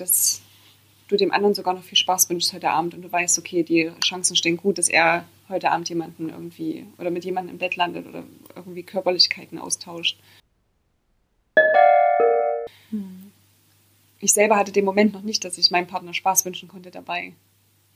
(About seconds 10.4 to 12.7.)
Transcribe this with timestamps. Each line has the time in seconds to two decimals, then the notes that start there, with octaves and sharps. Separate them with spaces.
11.57 D#5
11.74 D5 F5 F#5
12.20 A#4